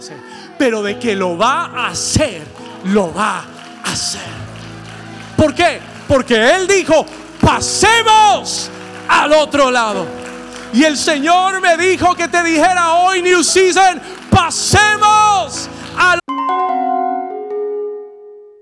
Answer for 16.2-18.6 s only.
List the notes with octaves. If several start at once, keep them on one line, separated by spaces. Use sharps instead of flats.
C#4 C6
A#5
F#4 F#5
F#5
C4 F5
F#4
C#4
G#4
G#4